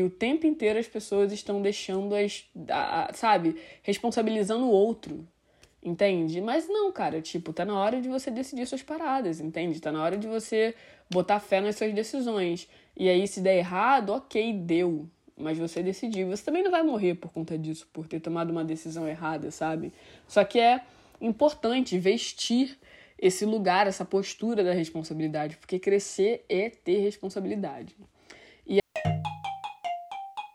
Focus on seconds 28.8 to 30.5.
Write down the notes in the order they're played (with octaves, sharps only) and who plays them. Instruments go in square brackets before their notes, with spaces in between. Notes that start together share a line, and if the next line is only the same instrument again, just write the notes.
[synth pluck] D#5
G2 D#3 F5
G#5
G5
G#5
F5
G5
G#5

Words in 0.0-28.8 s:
o tempo inteiro as pessoas estão deixando as. A, sabe? Responsabilizando o outro. Entende? Mas não, cara, tipo, tá na hora de você decidir suas paradas, entende? Tá na hora de você botar fé nas suas decisões. E aí, se der errado, ok, deu. Mas você decidiu. Você também não vai morrer por conta disso, por ter tomado uma decisão errada, sabe? Só que é importante vestir esse lugar, essa postura da responsabilidade, porque crescer é ter responsabilidade. E